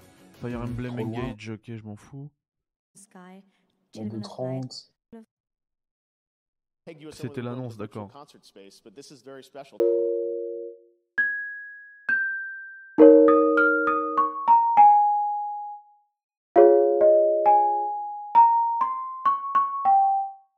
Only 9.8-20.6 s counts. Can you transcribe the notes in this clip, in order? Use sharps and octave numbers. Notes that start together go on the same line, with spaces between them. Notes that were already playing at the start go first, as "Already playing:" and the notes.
Already playing: F4 A#4 C#5
G#6
G6
D#4 A#4 C#5
D#6
F6
D#6
C#6
A#5
G#5
F4 G#4 C#5 F5
D#5
G#5
A#5
C6
C#6
C#6
G5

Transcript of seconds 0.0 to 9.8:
Fire Emblem. Engage, ok, je m'en fous. Sky. À Children of Light. 2.30. Peg USA C'était l'annonce, d'accord. Concert space, but this is very special.